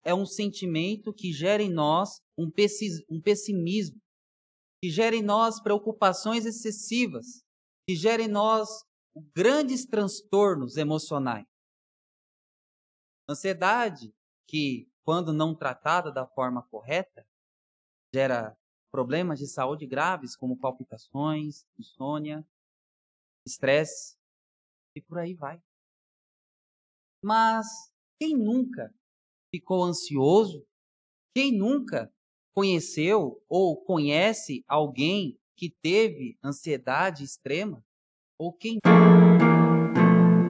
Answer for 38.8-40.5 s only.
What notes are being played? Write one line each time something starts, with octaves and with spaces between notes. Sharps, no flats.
F3 A3 A#3 E4 G#4 A4
E3 A#3
B2 F3 A3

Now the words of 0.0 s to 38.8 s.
é um sentimento que gera em nós um pessimismo, que gera em nós preocupações excessivas, que gera em nós grandes transtornos emocionais. Ansiedade que, quando não tratada da forma correta, gera problemas de saúde graves como palpitações, insônia, estresse e por aí vai. Mas quem nunca ficou ansioso? Quem nunca conheceu ou conhece alguém que teve ansiedade extrema? Ou quem